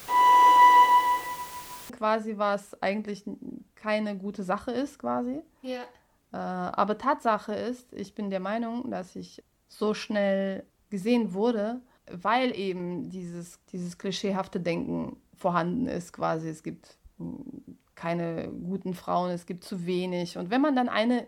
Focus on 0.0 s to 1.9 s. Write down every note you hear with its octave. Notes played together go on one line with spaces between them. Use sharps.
B5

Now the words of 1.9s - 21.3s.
quasi, was eigentlich keine gute Sache ist, quasi. Ja. Äh, aber Tatsache ist, ich bin der Meinung, dass ich so schnell gesehen wurde, weil eben dieses, dieses klischeehafte Denken vorhanden ist, quasi. Es gibt keine guten Frauen, es gibt zu wenig. Und wenn man dann eine